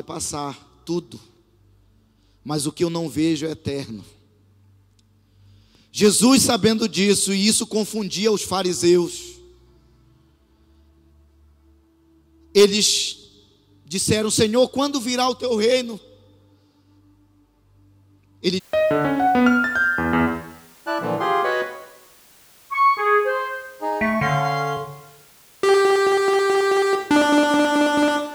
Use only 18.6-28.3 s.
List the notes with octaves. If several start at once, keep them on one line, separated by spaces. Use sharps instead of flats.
D#5
D3
C#4
F#5
B3
F6
A6
G6
E2
E2
E4 D5 A5 F#6
A#2 D3 E3 F3
F4 G4 G#4 C6
F#4 B4 C#5 D#5 F#5 B5
C#6
G#4
C5
D#4 G#4
A3 C#6
D3 C#4 F5 C6
G4
D4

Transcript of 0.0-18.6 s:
passar, tudo. Mas o que eu não vejo é eterno. Jesus, sabendo disso, e isso confundia os fariseus, eles disseram: Senhor, quando virá o teu reino? Ele